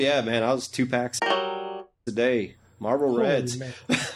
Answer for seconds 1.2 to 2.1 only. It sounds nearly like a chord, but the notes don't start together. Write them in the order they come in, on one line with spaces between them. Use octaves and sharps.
A#4 G3 F#3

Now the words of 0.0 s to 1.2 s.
yeah, man, I was two packs